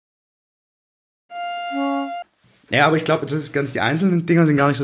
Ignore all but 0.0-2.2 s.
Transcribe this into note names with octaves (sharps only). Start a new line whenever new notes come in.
F5
C#4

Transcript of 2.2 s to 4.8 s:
Ja, aber ich glaube, das ist gar nicht, die einzelnen Dinger sind gar nicht so